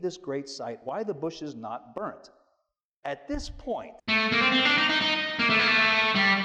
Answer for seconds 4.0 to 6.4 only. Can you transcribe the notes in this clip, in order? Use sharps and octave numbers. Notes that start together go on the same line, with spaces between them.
A3
A#3
C4
C4
D4
D#4
D#4
D#4
A#3
A3
A#3
A3
G3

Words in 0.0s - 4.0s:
this great sight, why the bush is not burnt. At this point